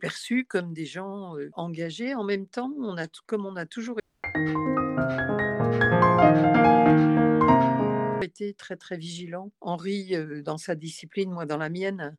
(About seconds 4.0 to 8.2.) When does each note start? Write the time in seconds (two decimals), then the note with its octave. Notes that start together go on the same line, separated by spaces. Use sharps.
4.24 C7
4.35 D#3 A#6
4.55 C6
4.66 C4
4.77 D#6
4.97 C3 F6
5.18 G#6
5.29 G#3
5.39 A#6
5.60 A#2
5.81 G#6
5.92 F3
6.02 C6
6.18 F5
6.22 D#3 D#5
6.44 F5
6.54 A#3 F5
6.64 G#5
6.86 D#3
7.17 A#3
7.41 C6
7.48 C3 A#5
7.79 G#3